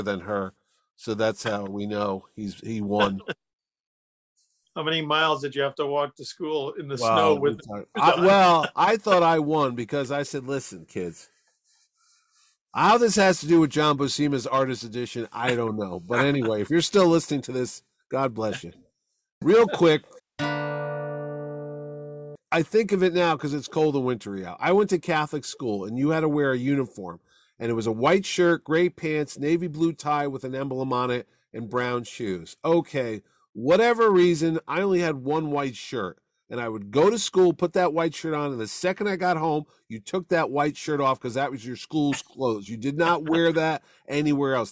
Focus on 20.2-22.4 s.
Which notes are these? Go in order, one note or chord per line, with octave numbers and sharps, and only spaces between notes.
D3 A#3 B4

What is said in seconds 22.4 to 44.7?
I think of it now because it's cold and wintry out. I went to Catholic school and you had to wear a uniform, and it was a white shirt, gray pants, navy blue tie with an emblem on it, and brown shoes. Okay, whatever reason, I only had one white shirt. And I would go to school, put that white shirt on, and the second I got home, you took that white shirt off because that was your school's clothes. You did not wear that anywhere else.